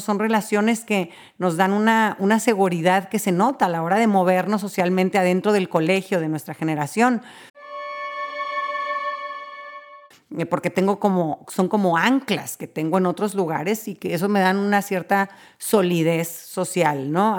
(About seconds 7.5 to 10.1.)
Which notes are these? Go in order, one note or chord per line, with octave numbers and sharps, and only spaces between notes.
D5 C#6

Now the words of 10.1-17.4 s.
Eh, porque tengo como, son como anclas que tengo en otros lugares y que eso me dan una cierta solidez social, ¿no?